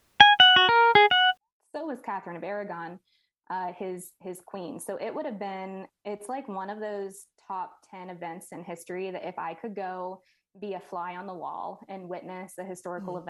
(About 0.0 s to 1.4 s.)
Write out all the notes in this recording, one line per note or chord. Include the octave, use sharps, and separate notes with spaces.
G#5
F#5
F#4
A#4
G#4
F#5